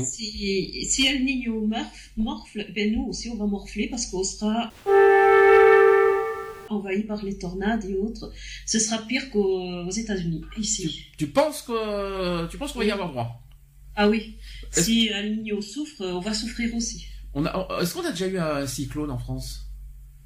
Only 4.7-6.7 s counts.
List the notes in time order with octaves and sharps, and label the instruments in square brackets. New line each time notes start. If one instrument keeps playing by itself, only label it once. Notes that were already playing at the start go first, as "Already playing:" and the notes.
[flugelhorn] G4 [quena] A4